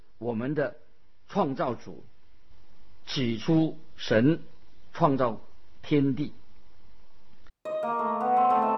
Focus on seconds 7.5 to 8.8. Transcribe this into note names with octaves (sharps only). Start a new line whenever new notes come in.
D#5
A#3
A3
B3
C4
A3
E5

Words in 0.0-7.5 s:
我们的创造主。起初，神创造天地。